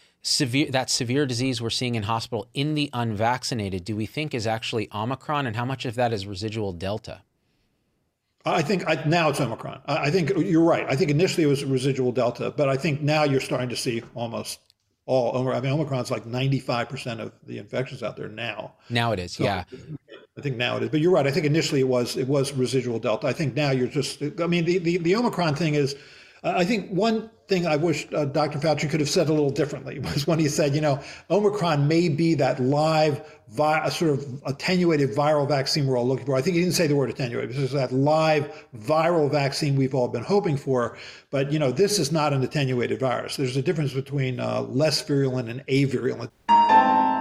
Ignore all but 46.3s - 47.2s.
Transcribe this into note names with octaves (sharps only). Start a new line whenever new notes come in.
A3 A#5
C4 A5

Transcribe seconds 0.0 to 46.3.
severe that severe disease we're seeing in hospital in the unvaccinated do we think is actually omicron and how much of that is residual delta I think I, now it's Omicron. I, I think you're right. I think initially it was residual Delta, but I think now you're starting to see almost all. I mean, Omicron's like 95% of the infections out there now. Now it is, so yeah. I think now it is, but you're right. I think initially it was it was residual Delta. I think now you're just. I mean, the the, the Omicron thing is I think one thing I wish uh, Dr. Fauci could have said a little differently was when he said, you know, Omicron may be that live, vi- sort of attenuated viral vaccine we're all looking for. I think he didn't say the word attenuated. This is that live viral vaccine we've all been hoping for. But, you know, this is not an attenuated virus. There's a difference between uh, less virulent and avirulent.